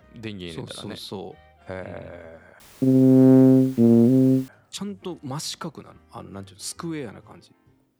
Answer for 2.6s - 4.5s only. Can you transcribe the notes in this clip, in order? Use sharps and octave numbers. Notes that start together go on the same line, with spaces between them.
C3
A#2
C3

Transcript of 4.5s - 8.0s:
ちゃんと真四角なの。あのなんていうの？スクエアな感じ